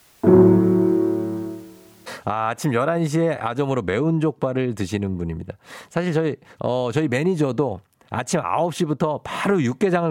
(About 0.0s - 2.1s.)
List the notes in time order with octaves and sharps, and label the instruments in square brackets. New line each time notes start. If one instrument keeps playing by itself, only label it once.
[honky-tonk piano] A2 F#3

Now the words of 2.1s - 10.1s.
아, 아침 11시에 아점으로 매운 족발을 드시는 분입니다. 사실 저희, 어, 저희 매니저도 아침 9시부터 바로 육개장을